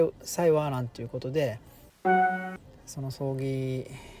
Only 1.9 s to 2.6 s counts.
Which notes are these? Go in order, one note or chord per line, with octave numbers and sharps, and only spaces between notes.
F#3 F#5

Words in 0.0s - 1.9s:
際はなんていうことで